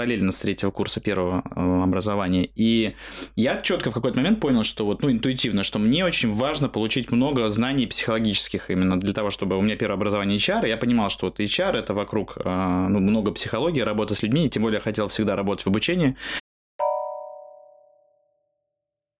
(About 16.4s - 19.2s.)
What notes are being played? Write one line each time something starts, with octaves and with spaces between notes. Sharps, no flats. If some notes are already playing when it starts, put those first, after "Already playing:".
D5 D#5 F#5 A#5 B5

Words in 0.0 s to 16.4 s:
параллельно с третьего курса первого э, образования. И я четко в какой-то момент понял, что вот, ну, интуитивно, что мне очень важно получить много знаний психологических именно для того, чтобы у меня первое образование HR, я понимал, что вот HR это вокруг э, ну, много психологии, работа с людьми, и тем более я хотел всегда работать в обучении.